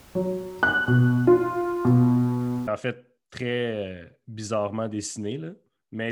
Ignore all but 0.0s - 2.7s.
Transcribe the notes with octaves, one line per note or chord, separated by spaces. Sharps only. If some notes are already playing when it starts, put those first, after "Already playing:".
F#3
F#6
B2
F4
B2